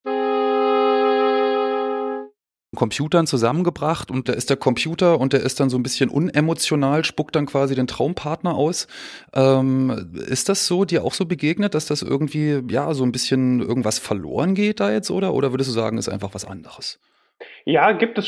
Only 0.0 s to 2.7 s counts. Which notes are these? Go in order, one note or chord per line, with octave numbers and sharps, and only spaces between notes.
C4 G#4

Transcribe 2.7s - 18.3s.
Computern zusammengebracht und da ist der Computer und der ist dann so ein bisschen unemotional, spuckt dann quasi den Traumpartner aus ähm, ist das so, dir auch so begegnet, dass das irgendwie, ja, so ein bisschen irgendwas verloren geht da jetzt, oder? Oder würdest du sagen, ist einfach was anderes? Ja, gibt es